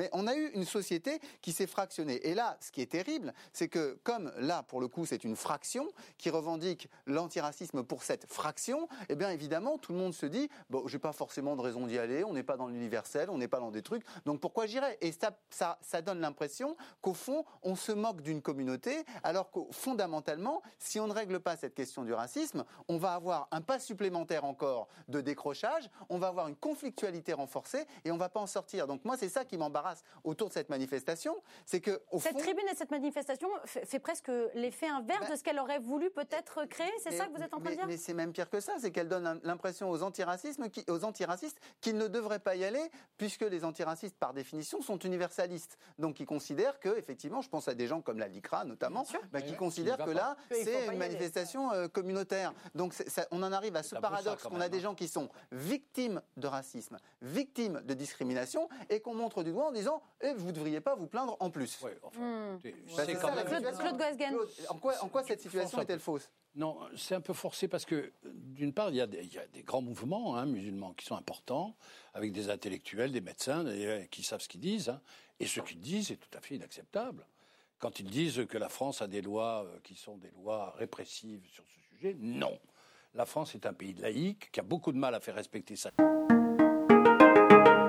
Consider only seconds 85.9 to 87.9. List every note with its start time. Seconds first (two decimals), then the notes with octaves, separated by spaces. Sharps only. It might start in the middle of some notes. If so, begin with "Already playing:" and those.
85.99 D#4
86.30 A#3
86.59 D#4
86.89 A#3 G#4
87.05 A#4
87.20 D#4 C5
87.36 G#4
87.50 G#3 G#4
87.66 A#4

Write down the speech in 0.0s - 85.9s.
Mais on a eu une société qui s'est fractionnée. Et là, ce qui est terrible, c'est que comme là pour le coup, c'est une fraction qui revendique l'antiracisme pour cette fraction, eh bien évidemment, tout le monde se dit, bon, j'ai pas forcément de raison d'y aller, on n'est pas dans l'universel, on n'est pas dans des trucs, donc pourquoi j'irais? Et ça, ça, ça donne l'impression qu'au fond, on se moque d'une communauté, alors que fondamentalement, si on ne règle pas cette question du racisme, on va avoir un pas supplémentaire encore de décrochage, on va avoir une conflictualité renforcée et on va pas en sortir. Donc moi, c'est ça qui m'embarrasse autour de cette manifestation, c'est que au cette fond, tribune et cette manifestation fait, fait presque l'effet inverse Bah, de ce qu'elle aurait voulu peut-être créer. C'est ça que vous êtes en train mais, de dire? Mais c'est même pire que ça, c'est qu'elle donne l'impression aux qui- aux antiracistes qu'ils ne devraient pas y aller, puisque les antiracistes, par définition, sont universalistes. Donc ils considèrent que, effectivement, je pense à des gens comme la LICRA notamment, bah, qui Ouais, considèrent que pas. là, c'est une manifestation euh, communautaire. Donc ça- on en arrive à ce paradoxe qu'on a des hein. gens qui sont victimes de racisme, victimes de discrimination, et qu'on montre du doigt en disant eh, vous ne devriez pas vous plaindre en plus. Hmm. Bah, c'est c'est quand ça, la même- Claude. Claude Goesgen. Claude, en quoi, en quoi cette situation est-elle fausse? Non, c'est un peu forcé parce que, d'une part, il y a des, il y a des grands mouvements hein, musulmans qui sont importants, avec des intellectuels, des médecins, des- qui savent ce qu'ils disent. hein. et ce qu'ils disent est tout à fait inacceptable. Quand ils disent que la France a des lois euh, qui sont des lois répressives sur ce sujet, non. La France est un pays laïque qui a beaucoup de mal à faire respecter sa